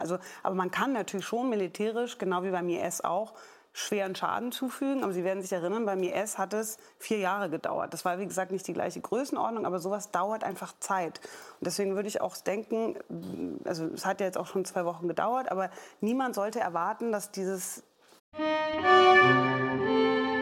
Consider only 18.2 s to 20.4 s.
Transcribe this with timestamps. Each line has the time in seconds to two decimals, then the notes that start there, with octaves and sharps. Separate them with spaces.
18.37 D#4
18.82 F#4 D5
19.25 C3
19.82 C4 A4